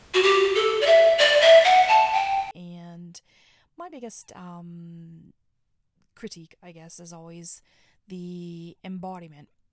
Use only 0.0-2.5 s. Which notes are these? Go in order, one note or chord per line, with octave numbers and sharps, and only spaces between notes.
F#4
G4
A4
D5
E5
D5
E5
F#5
A5
G5